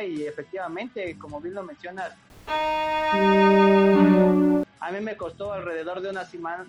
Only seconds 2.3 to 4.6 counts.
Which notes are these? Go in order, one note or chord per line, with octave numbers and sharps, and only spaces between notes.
D#4
G3
F#3 D4